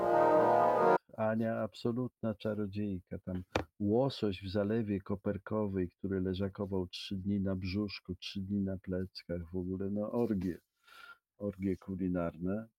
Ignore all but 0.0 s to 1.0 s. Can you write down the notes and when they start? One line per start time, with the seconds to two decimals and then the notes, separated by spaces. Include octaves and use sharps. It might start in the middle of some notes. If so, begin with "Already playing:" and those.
Already playing: A#2 F3 G#3
0.12 D#3 D#4
0.34 A#2 F3 G#3 B3
0.77 D#3 F#3 A#3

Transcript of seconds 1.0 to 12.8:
Ania absolutna czarodziejka. Tam łosoś w zalewie koperkowej, który leżakował trzy dni na brzuszku, trzy dni na pleckach, w ogóle no orgie, orgie kulinarne.